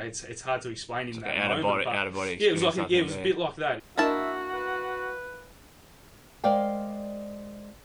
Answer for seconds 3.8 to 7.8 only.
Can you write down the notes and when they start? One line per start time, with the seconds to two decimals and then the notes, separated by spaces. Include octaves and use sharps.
3.98 A#3 D4 E4 F#4 A#4 D#5 E5 A5
4.54 B4
6.44 G#3 A#4 C5 D5 F5 G5